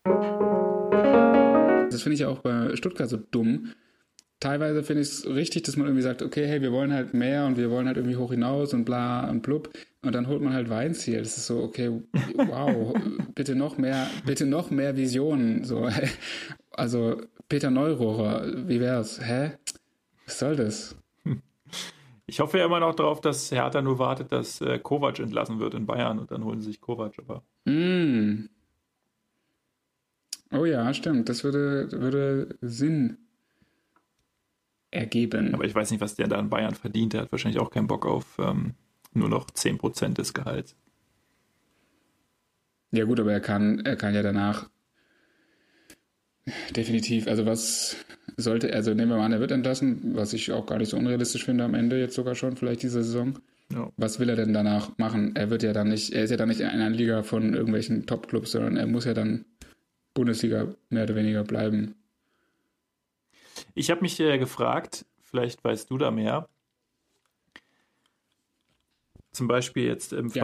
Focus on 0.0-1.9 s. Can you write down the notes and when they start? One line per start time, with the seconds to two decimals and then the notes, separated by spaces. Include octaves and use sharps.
0.05 F#3
0.10 G#3
0.41 G#3
0.52 F#3
0.92 G#3
1.04 C#4
1.13 A#3
1.34 C#4
1.54 D#4
1.68 F#4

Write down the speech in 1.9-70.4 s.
Das finde ich ja auch bei Stuttgart so dumm. Teilweise finde ich es richtig, dass man irgendwie sagt, okay, hey, wir wollen halt mehr und wir wollen halt irgendwie hoch hinaus und bla und blub. Und dann holt man halt Weinziel. Das ist so, okay, wow, bitte noch mehr, bitte noch mehr Visionen. So, also Peter Neurohrer, wie wär's? Hä? Was soll das? Ich hoffe ja immer noch darauf, dass Hertha nur wartet, dass äh, Kovac entlassen wird in Bayern und dann holen sie sich Kovac, aber. Mm. Oh ja, stimmt. Das würde, würde Sinn ergeben. Aber ich weiß nicht, was der da in Bayern verdient. Der hat wahrscheinlich auch keinen Bock auf ähm, nur noch 10% des Gehalts. Ja gut, aber er kann, er kann ja danach definitiv, also was sollte, also nehmen wir mal an, er wird entlassen, was ich auch gar nicht so unrealistisch finde am Ende jetzt sogar schon, vielleicht diese Saison. Ja. Was will er denn danach machen? Er wird ja dann nicht, er ist ja dann nicht in einer Liga von irgendwelchen Top-Clubs, sondern er muss ja dann Bundesliga mehr oder weniger bleiben. Ich habe mich äh, gefragt, vielleicht weißt du da mehr. Zum Beispiel jetzt im ja.